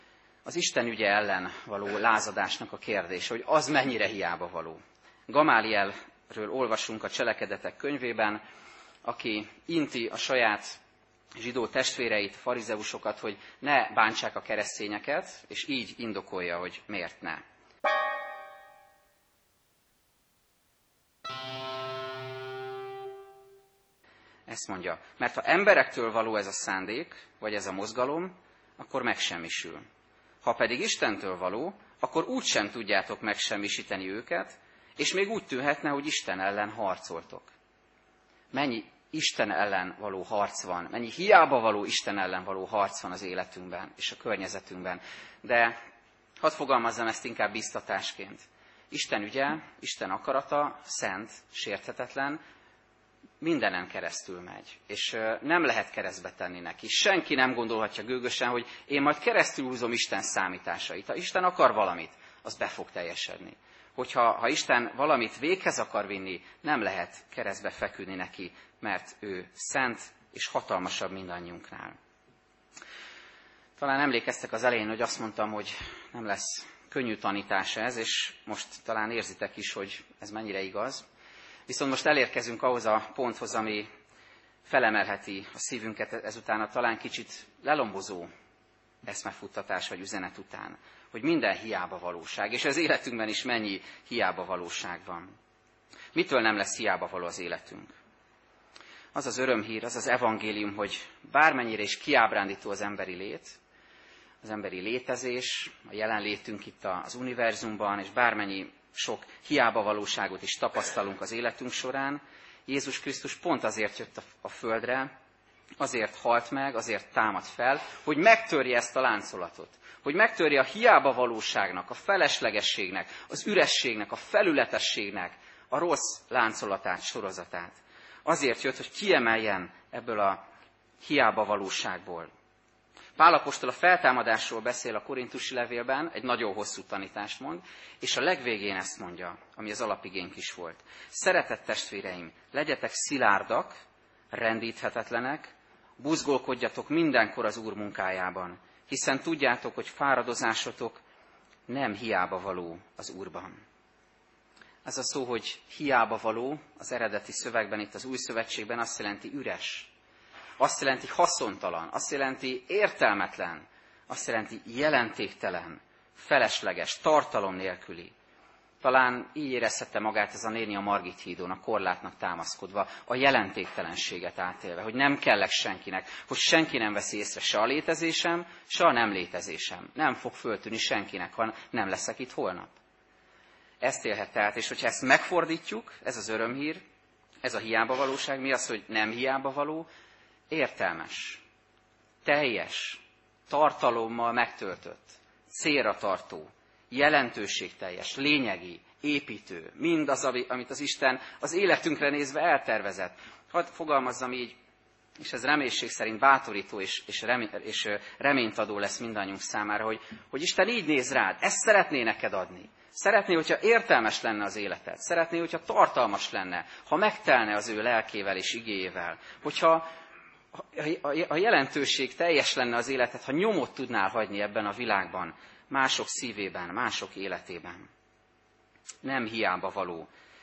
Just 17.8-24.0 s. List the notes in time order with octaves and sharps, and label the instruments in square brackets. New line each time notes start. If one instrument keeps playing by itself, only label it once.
[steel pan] D5 D#5 G5 G#5 C#6 D6
[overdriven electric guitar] G4 E5